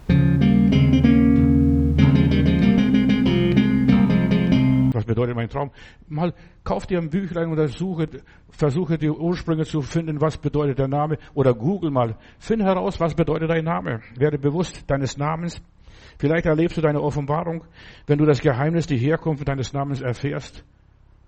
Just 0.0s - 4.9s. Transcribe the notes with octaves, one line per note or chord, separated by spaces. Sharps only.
D#2 C#3 F3
G3 A#3
D#2 C#3 G#3 C4
C4
A#3 C#4
D#2 C#3
D#2 C#3 G#3 C4
F3 G#3
D#3 G3
F3 G#3
C2 C3 G3 A#3
G#3 C4
G#3 C4
G#3 C4
C2 C3 F3
G#3 C4
C2 C3 G3 A#3
F3 G#3
F3 G#3
C2 C3 G#3 C4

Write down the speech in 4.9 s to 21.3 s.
Was bedeutet mein Traum? Mal kauf dir ein Büchlein oder suche, versuche die Ursprünge zu finden, was bedeutet der Name oder google mal. Find heraus, was bedeutet dein Name. Werde bewusst deines Namens. Vielleicht erlebst du deine Offenbarung, wenn du das Geheimnis, die Herkunft deines Namens erfährst.